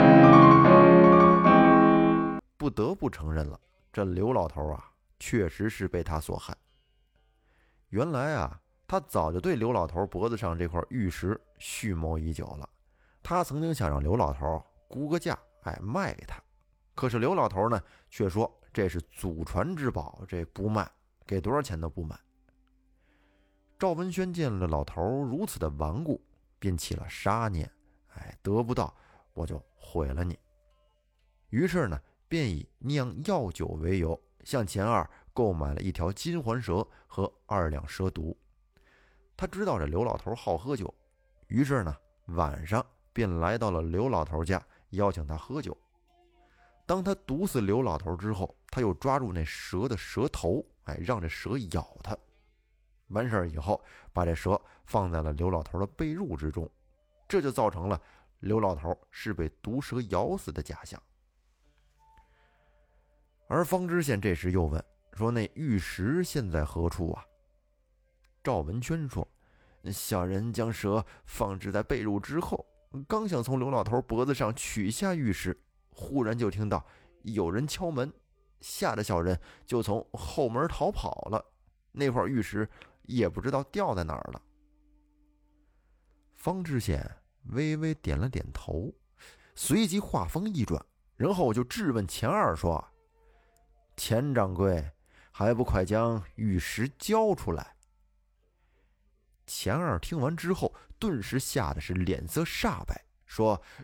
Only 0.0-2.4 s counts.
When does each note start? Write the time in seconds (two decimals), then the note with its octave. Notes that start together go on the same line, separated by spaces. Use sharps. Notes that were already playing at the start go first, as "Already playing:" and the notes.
Already playing: C#3 E3 G#3 C4
0.23 D6
0.33 C#6
0.42 C6
0.51 C#6
0.64 F3 G#3 C#4 C#6
1.04 C#6
1.12 D6
1.20 C#6
1.44 E3 G#3 C4 C#6
1.64 C#6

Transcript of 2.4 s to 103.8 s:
不得不承认了，这刘老头啊，确实是被他所害。原来啊，他早就对刘老头脖子上这块玉石蓄谋已久了。他曾经想让刘老头估个价，哎，卖给他。可是刘老头呢，却说这是祖传之宝，这不卖，给多少钱都不卖。赵文轩见了老头如此的顽固，便起了杀念，哎，得不到我就毁了你。于是呢，便以酿药酒为由，向钱二购买了一条金环蛇和二两蛇毒。他知道这刘老头好喝酒，于是呢，晚上便来到了刘老头家，邀请他喝酒。当他毒死刘老头之后，他又抓住那蛇的蛇头，哎，让这蛇咬他。完事儿以后，把这蛇放在了刘老头的被褥之中，这就造成了刘老头是被毒蛇咬死的假象。而方知县这时又问说：“那玉石现在何处啊？”赵文轩说：“小人将蛇放置在被褥之后，刚想从刘老头脖子上取下玉石。”忽然就听到有人敲门，吓得小人就从后门逃跑了。那块玉石也不知道掉在哪儿了。方知县微微点了点头，随即话锋一转，然后就质问钱二说：“钱掌柜，还不快将玉石交出来？”钱二听完之后，顿时吓得是脸色煞白，说。